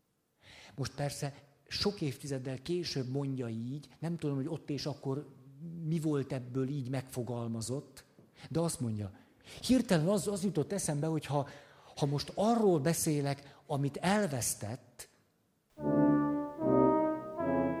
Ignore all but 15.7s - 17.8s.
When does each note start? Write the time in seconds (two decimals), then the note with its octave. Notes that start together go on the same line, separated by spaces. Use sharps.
15.79 D2 C3 D#3 D4
16.59 C2 A#2 D#4
17.39 F2 C#3 E3 E4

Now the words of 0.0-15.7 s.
Most persze sok évtizeddel később mondja így, nem tudom, hogy ott és akkor mi volt ebből így megfogalmazott, de azt mondja, hirtelen az, az jutott eszembe, hogy ha, ha most arról beszélek, amit elvesztett,